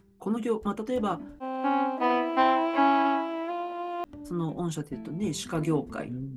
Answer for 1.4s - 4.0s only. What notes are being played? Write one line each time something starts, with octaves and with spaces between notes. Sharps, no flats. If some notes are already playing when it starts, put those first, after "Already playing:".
Already playing: C4
C#4
B3 E4
C4
C#4
F4